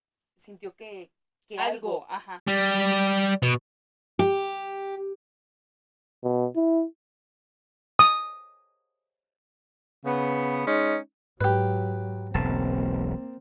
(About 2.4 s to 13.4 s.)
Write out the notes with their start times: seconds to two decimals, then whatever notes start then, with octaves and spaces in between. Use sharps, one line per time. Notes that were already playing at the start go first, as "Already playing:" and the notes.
2.47 G3
3.43 B2
4.19 G4
6.23 B2
6.56 E4
7.99 D#6
10.05 C#3 B3
10.66 G#3 C#4 D#4
11.41 G#2 F#3 G4 B4
12.35 E1 B1 A#3 C4 A5